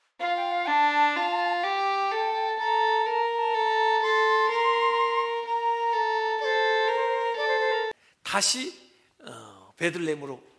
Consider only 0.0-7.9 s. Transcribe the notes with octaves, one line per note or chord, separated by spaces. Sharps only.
F4 F5
G5
F5
D4 A5
F4
G4 G5
A4
A4 A#5
A#4 A5
A#5
A5
A4 A#5
A4 C6
A#4
A#4 A#5
A4
A4 C5 D5
A#4
A4 D5
C5
C5
A#4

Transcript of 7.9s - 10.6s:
다시 어, 베들렘으로